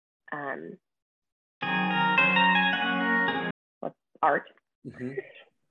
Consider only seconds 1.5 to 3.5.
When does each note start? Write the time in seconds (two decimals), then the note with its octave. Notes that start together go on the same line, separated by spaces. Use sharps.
1.62 D#3 F#3 C4 G#4
1.91 A#4
2.18 F#3 C#4 C5
2.36 A#5
2.55 G#5
2.73 F#3 A#3 C#4 F#5
3.01 A#4
3.28 F3 G#3 C4 G#4